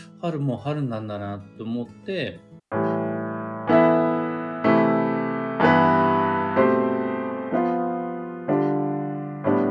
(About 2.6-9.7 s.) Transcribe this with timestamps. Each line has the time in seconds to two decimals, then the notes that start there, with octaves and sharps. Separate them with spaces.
2.72 A2 E3 G3
3.67 E3 B3 E4 A4 E5
4.64 C3 E3 A3 E4
5.60 G2 E3 B3 E4 B4
6.56 B2 A3 C4 G4 C5
7.52 F3 B3 F4
8.48 D3 G3 D4 F4
9.44 A2 G3 B3 D4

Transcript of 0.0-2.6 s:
春も春なんだなと思って、